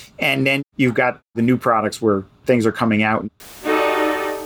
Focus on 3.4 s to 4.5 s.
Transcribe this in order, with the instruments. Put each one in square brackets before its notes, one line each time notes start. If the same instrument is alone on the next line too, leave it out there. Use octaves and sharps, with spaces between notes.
[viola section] D#4 F#4 G4 A4 D5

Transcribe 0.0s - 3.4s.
And then you've got the new products where things are coming out.